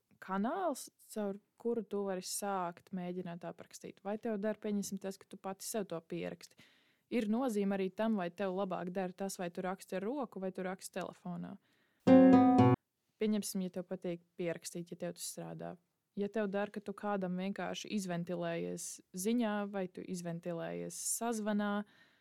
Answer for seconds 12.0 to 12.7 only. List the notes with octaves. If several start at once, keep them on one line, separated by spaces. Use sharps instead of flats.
F#3 C4
B3
B2